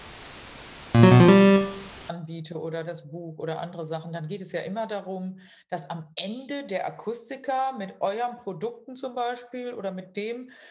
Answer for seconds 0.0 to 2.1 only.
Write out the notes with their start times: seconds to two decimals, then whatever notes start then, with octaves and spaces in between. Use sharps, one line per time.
0.95 A#2
1.03 F#3
1.11 B2
1.20 F3
1.28 G3